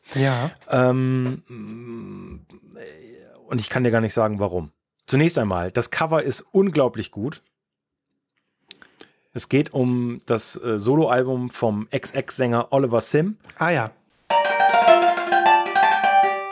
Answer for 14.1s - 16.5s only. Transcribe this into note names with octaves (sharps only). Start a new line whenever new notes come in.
D5 A#5
G5
A#4
G5
A#4 F5
F5
F4 E5
F5
F4
F5
F4
G5
D5 A5
G4
G5
G4 A5
G5
D5 G5
G4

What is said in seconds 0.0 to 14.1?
Ja. Ähm, äh, und ich kann dir gar nicht sagen, warum. Zunächst einmal, das Cover ist unglaublich gut. Es geht um das äh, Soloalbum vom Ex-Ex-Sänger Oliver Sim Ah ja.